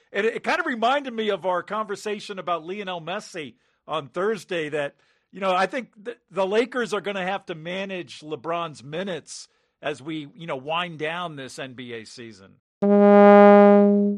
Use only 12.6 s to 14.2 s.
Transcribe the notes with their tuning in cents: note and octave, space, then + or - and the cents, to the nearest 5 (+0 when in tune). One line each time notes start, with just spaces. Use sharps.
G#3 -35